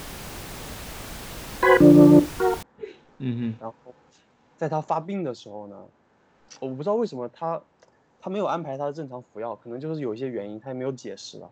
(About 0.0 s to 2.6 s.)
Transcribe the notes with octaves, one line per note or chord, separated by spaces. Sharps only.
F#4 B4 C5 G#5 B5
D3 F3 D4
F#4 A#4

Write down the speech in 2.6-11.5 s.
嗯嗯。然后，在他发病的时候呢，我不知道为什么他他没有安排他的正常服药，可能就是有一些原因，他也没有解释了。